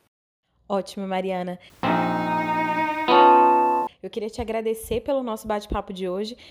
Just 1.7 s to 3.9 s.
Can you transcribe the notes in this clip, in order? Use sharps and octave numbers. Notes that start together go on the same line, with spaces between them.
A#1 C4 D#4
B3 C#4 F4 D#5 A5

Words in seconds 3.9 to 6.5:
Eu queria te agradecer pelo nosso bate-papo de hoje.